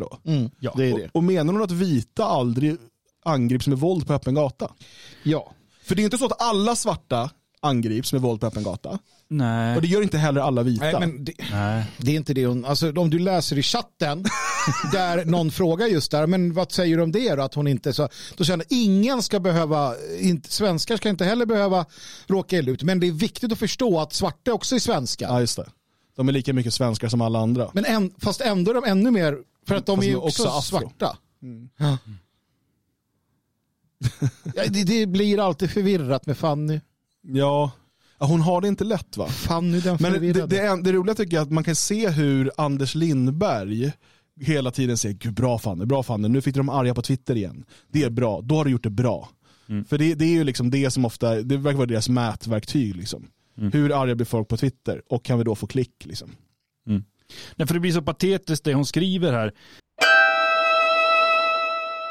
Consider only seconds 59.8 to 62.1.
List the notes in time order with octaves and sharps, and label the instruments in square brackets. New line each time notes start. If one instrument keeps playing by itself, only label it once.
[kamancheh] E5 E6 [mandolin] G5 F#6 G6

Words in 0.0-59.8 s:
då? Ja, det är det. Och, och menar hon att vita aldrig angrips med våld på öppen gata? Ja. För det är inte så att alla svarta angrips med våld på öppen gata. Nej. Och det gör inte heller alla vita. Nej, men det, Nej. det är inte det hon, alltså om du läser i chatten där någon frågar just där, men vad säger du om det då? Att hon inte så, då känner ingen ska behöva, inte, svenskar ska inte heller behöva råka illa ut, men det är viktigt att förstå att svarta också är svenskar. Ja, just det. De är lika mycket svenskar som alla andra. Men en, fast ändå är de ännu mer, för att de Fast är också, också svarta. Ja. Ja, det, det blir alltid förvirrat med Fanny. Ja, Ja, hon har det inte lätt va? Fanny den Men det, det, är- det roliga tycker jag är att man kan se hur Anders Lindberg hela tiden säger Gud, bra Fanny, bra Fanny, nu fick de arga på Twitter igen. Det är bra, då har du gjort det bra. För det, det är ju liksom det som ofta, det verkar vara deras mätverktyg. Liksom. Hur arga blir folk på Twitter och kan vi då få klick? Liksom. Nej, för det blir så patetiskt det hon skriver här